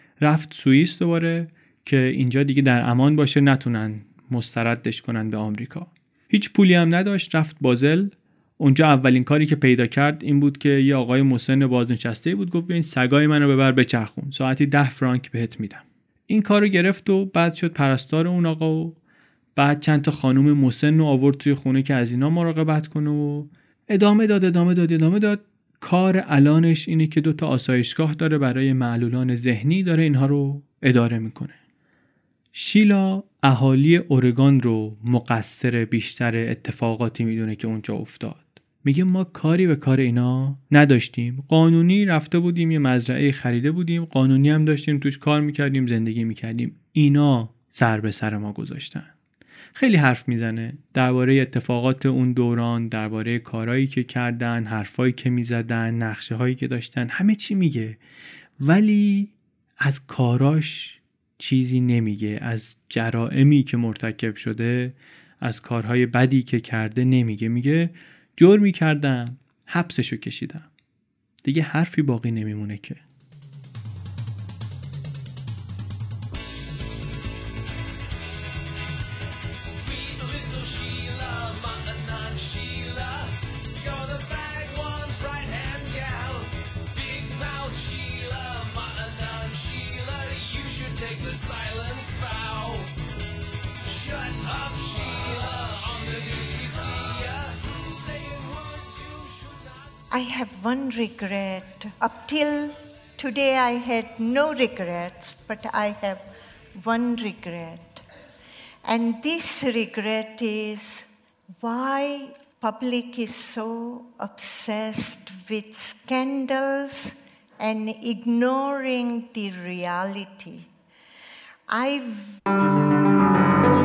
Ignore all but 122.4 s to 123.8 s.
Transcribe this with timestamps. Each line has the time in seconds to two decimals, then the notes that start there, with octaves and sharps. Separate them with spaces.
122.46 G3
122.61 D3
122.76 D3
122.91 D3
123.05 G3
123.19 F#2
123.35 F#1
123.50 D3
123.63 B3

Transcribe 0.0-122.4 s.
رفت سوئیس دوباره که اینجا دیگه در امان باشه نتونن مستردش کنن به آمریکا. هیچ پولی هم نداشت رفت بازل. اونجا اولین کاری که پیدا کرد این بود که یه آقای مسن بازنشسته بود گفت این سگای منو ببر بچرخون. ساعتی ده فرانک بهت میدم. این کارو گرفت و بعد شد پرستار اون آقا و بعد چند تا خانوم مسن رو آورد توی خونه که از اینا مراقبت کنه و ادامه داد ادامه داد ادامه داد. کار الانش اینه که دو تا آسایشگاه داره برای معلولان ذهنی داره اینها رو اداره می‌کنه. شیلا اهالی اورگان رو مقصر بیشتر اتفاقاتی می‌دونه که اونجا افتاد. میگه ما کاری به کار اینا نداشتیم. قانونی رفته بودیم یه مزرعه خریده بودیم قانونی هم داشتیم توش کار می‌کردیم زندگی می‌کردیم. اینا سر به سر ما گذاشتن. خیلی حرف می‌زنه. درباره اتفاقات اون دوران درباره کارهایی که کردن حرفایی که می‌زدن نقشه هایی که داشتن همه چی میگه. ولی از کاراش چیزی نمیگه. از جرائمی که مرتکب شده از کارهای بدی که کرده نمیگه. میگه جرمی کردم حبسشو کشیدم. دیگه حرفی باقی نمیمونه که. I have one regret. Up till today, I had no regrets, but I have one regret. And this regret is why public is so obsessed with scandals and ignoring the reality. I